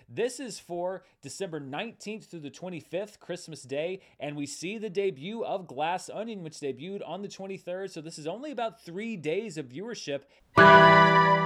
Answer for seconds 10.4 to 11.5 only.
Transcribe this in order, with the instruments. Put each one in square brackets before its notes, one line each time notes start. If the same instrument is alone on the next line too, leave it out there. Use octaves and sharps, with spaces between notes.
[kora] E3 G3 [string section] D5 B5 [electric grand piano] D6 F#6 G#6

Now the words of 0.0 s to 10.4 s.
This is for December 19th through the 25th, Christmas Day, and we see the debut of Glass Onion, which debuted on the 23rd. So this is only about three days of viewership